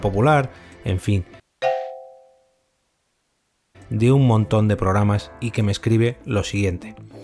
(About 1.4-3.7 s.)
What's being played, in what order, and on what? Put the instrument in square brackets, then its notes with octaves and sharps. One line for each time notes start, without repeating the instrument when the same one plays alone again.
[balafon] C5 E5 F#5 G5